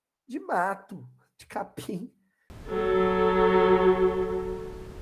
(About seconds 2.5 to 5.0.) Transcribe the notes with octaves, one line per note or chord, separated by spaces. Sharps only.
F#3 A4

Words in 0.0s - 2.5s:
de mato, de capim,